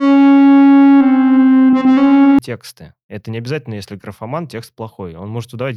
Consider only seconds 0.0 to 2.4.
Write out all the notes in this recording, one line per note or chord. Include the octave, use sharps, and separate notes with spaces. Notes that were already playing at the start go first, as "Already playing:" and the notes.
Already playing: C#4
C4
C4
C4
C#4